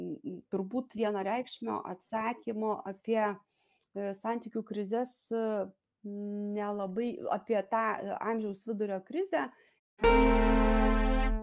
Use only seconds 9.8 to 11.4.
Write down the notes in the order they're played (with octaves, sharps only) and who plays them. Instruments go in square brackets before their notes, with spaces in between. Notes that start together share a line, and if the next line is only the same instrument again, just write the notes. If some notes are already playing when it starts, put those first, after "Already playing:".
[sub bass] D#1 [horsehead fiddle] A3 [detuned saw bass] C4 [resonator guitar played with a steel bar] A#4